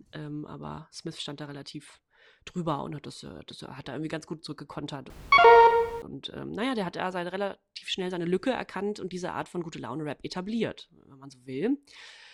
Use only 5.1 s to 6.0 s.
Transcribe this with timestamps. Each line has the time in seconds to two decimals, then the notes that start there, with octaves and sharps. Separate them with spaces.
5.32 C#6
5.38 F5
5.44 A#4